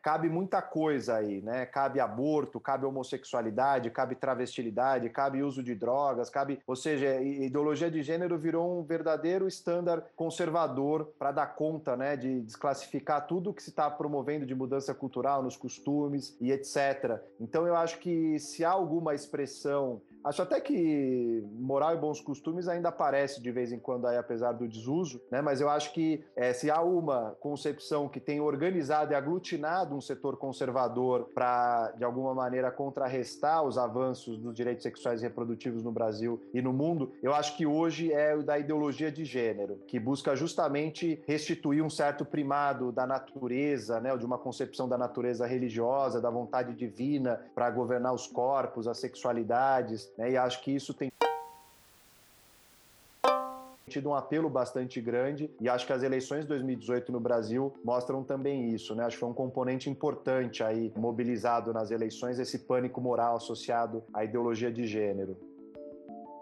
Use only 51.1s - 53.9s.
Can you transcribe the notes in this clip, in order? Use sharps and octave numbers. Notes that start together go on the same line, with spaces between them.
A#4 G5
C4 D5